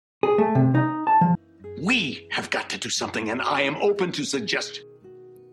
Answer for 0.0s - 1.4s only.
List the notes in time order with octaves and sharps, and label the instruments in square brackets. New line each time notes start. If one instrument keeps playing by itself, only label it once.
[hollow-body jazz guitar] G#4
A3
C3
D#4
A5
F3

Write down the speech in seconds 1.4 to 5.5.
we have got to do something, and I am open to suggestion.